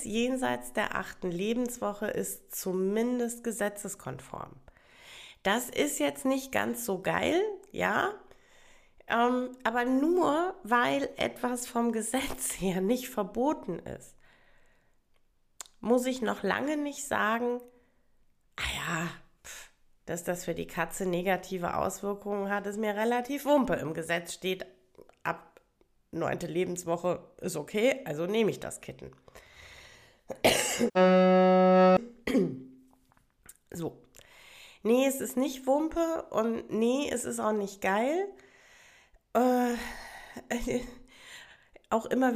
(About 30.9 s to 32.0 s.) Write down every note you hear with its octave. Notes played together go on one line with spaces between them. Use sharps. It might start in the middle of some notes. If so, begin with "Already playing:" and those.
F#3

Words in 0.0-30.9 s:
jenseits der achten Lebenswoche ist zumindest gesetzeskonform. Das ist jetzt nicht ganz so geil, ja, ähm, aber nur weil etwas vom Gesetz her nicht verboten ist, muss ich noch lange nicht sagen, ah ja, pff, dass das für die Katze negative Auswirkungen hat, ist mir relativ wumpe. Im Gesetz steht, ab neunte Lebenswoche ist okay, also nehme ich das Kitten.